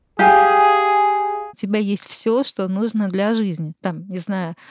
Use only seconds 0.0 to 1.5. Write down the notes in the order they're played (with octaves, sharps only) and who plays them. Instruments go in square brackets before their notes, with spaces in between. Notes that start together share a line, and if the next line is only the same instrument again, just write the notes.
[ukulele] G4 F5 G#5 [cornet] G#4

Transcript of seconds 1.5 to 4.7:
тебя есть все, что нужно для жизни. Там, не знаю,